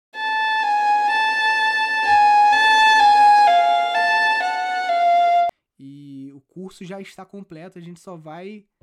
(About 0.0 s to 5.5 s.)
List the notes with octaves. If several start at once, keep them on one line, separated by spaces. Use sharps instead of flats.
A5
G#5
A5
G#5
A5
G#5
F5
A5
F#5
F5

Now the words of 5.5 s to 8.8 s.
E o curso já está completo, a gente só vai